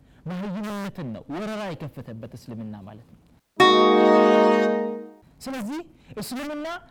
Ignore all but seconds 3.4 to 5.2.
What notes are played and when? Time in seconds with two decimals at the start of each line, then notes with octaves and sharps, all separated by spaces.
3.60 G#3 A#3 D#4 F#4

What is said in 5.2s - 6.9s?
ስለዚህ እስልምና